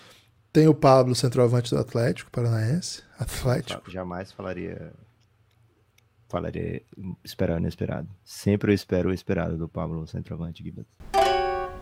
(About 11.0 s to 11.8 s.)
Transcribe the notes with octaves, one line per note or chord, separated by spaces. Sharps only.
E4 F#4 G4 C#5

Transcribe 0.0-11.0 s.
Tem o Pablo, centroavante do Atlético Paranaense. Atlético. Jamais falaria. Falaria esperar inesperado. Sempre eu espero o esperado do Pablo, centroavante.